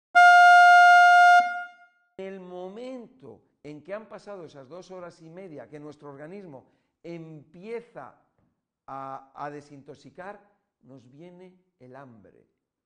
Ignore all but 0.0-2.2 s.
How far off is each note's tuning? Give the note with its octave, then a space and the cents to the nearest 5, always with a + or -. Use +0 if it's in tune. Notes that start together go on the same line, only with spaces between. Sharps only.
F5 +25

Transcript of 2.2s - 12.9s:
el momento en que han pasado esas dos horas y media que nuestro organismo empieza a, desintoxicar, nos viene el hambre.